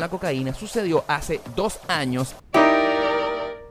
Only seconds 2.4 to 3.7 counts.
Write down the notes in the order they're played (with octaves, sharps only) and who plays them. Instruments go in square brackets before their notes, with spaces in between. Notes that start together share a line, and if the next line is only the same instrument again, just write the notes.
[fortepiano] D#4 E4 [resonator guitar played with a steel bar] G4 [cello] A#4 D5